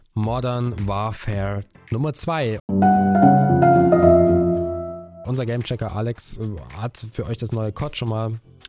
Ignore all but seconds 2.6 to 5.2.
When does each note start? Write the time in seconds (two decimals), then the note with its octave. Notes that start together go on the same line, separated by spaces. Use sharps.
2.69 G2
2.82 F#5
2.95 G2
3.15 F5
3.22 C#3 F#5
3.49 F2
3.62 F5
3.75 F2
3.92 D#5
4.02 F2 E5
4.29 F2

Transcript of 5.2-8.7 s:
Unser Gamechecker Alex äh, hat für euch das neue COD schon mal